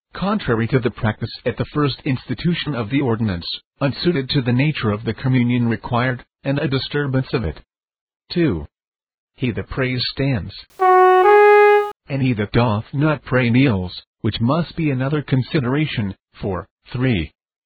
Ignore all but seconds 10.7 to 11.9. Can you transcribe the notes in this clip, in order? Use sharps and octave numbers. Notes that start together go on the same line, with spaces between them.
F#4
G#4